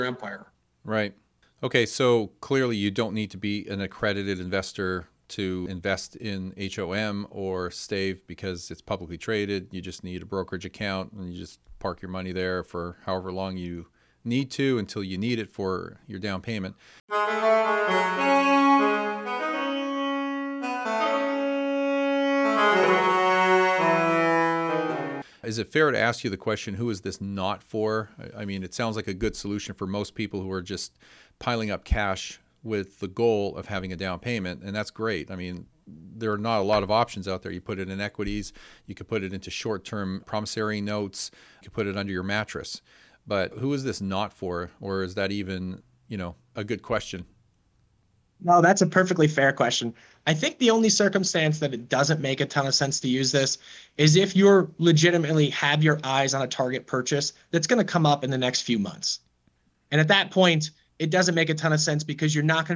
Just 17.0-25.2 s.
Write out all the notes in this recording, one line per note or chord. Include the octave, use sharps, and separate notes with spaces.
G#3
A3
A3
G#3
F#3
C#4
G#3
B3
D#4
C#4
B3
A3
D#4
C#4
A3
G#3
F#3
E3
F#3
E3
D#3
B2
C#3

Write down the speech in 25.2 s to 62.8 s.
Is it fair to ask you the question, who is this not for? I mean, it sounds like a good solution for most people who are just piling up cash with the goal of having a down payment, and that's great. I mean, there are not a lot of options out there. You put it in equities, you could put it into short term promissory notes, you could put it under your mattress. But who is this not for? Or is that even, you know, a good question? No, that's a perfectly fair question. I think the only circumstance that it doesn't make a ton of sense to use this is if you're legitimately have your eyes on a target purchase that's going to come up in the next few months. And at that point, it doesn't make a ton of sense because you're not going